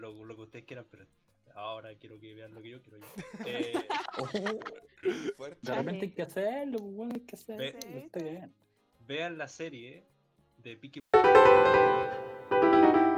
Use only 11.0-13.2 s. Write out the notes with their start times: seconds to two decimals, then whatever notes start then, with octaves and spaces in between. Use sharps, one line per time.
11.14 F#4 A4
11.24 G4 B4
11.35 A4 C5
11.45 G4 B4
11.56 B4
11.65 C5
11.74 G4 B4
12.51 G4 B4
12.62 E4 G4
12.72 E4 G4
12.83 D#4 F#4
12.94 E4 G4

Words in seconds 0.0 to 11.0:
lo, lo que ustedes quieran, pero ahora quiero que vean lo que yo quiero yo. Eh, Oh, fuerte. De repente hay que hacerlo, pues, bueno, hay que hacerlo. Ve- Está bien. vean la serie de Peaky